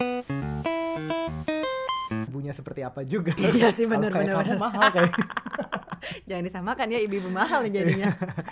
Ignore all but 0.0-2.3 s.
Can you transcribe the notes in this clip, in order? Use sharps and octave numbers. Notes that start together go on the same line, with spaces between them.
B3
C#3
D2
E4
D#3
E4
D#2
D#4
C5
C6
A2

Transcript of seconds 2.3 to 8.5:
ibunya seperti apa juga. Iya sih, benar, benar, kamu mahal kayak. Jangan disamakan ya ibu-ibu mahal jadinya.